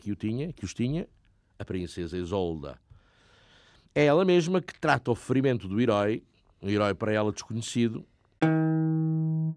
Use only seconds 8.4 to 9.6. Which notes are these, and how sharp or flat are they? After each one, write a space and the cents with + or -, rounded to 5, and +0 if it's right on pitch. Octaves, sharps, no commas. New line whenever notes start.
D#3 +40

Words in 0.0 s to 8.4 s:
que o tinha? Que os tinha? A princesa Isolda. É ela mesma que trata o ferimento do herói, um herói para ela desconhecido,